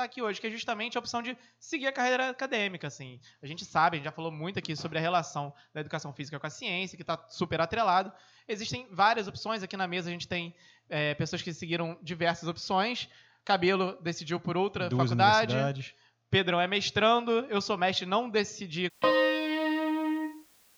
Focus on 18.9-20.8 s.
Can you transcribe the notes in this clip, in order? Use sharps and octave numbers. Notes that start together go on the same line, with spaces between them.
D#4 C5 D#5